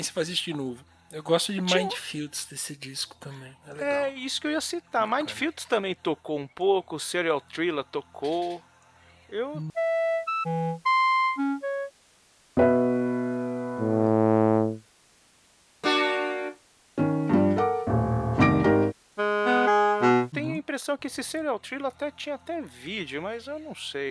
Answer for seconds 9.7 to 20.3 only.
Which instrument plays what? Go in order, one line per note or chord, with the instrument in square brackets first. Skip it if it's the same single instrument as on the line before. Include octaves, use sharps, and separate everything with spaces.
[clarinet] E5
E6
E3
C6
C#4
C#5
[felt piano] B2 B4 E5
[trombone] A2
[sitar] A#3 D4 F#4
[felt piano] D#3 C#4
G2 F3 G3
A4 A#4 F#5 D6
D#1 A1
F1 C2 D#3 D6 A#6 D7
G#1 D#4 G4 A#4
[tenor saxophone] G#3
[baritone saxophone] B3
G#4
B2